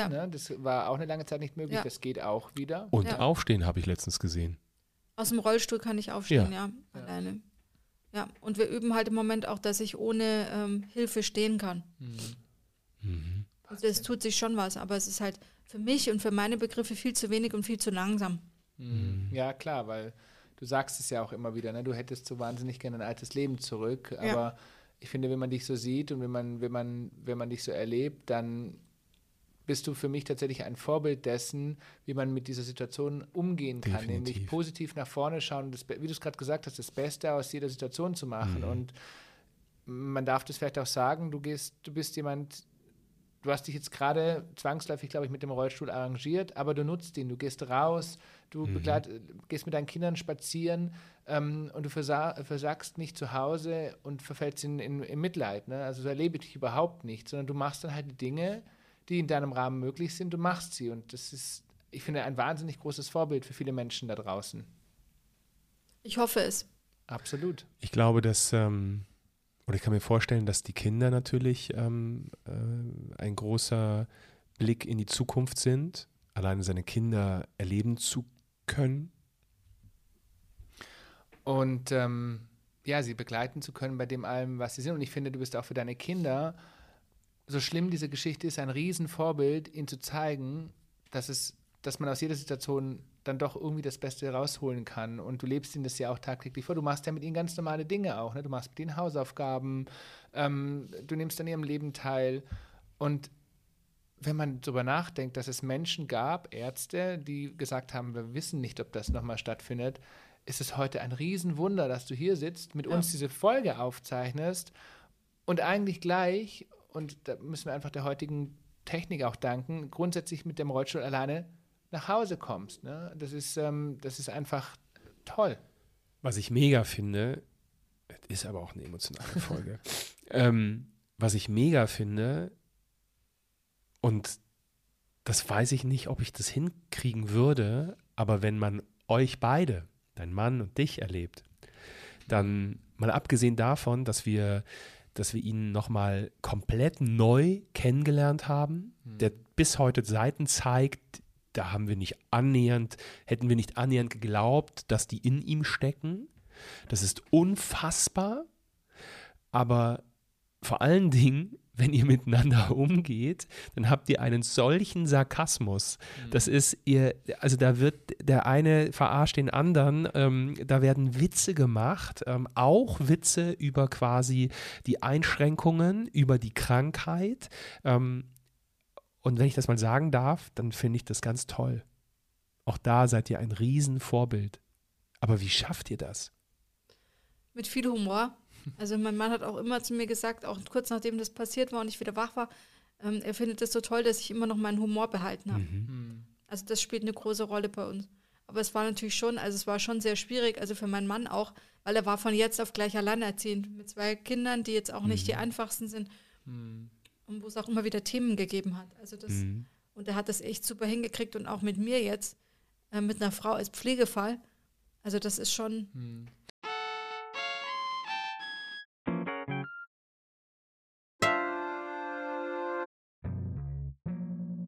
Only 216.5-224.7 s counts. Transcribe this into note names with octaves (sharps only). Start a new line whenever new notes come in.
A4 F#5
C#5 F5
C6
G5 A5
G#6
E3 F3 A#3 C#4
C#4 G#4 A#4 C#5 F#5
C#3 F#3 G5
F6
D4 F4 C5 E5 F5
F#2 B2 F3 G3
C#2
F3 F#3 A#3